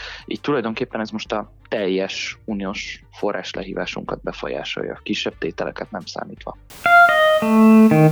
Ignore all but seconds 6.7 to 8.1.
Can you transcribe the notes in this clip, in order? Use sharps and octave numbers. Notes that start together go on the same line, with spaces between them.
F5
D#5
A3
D#3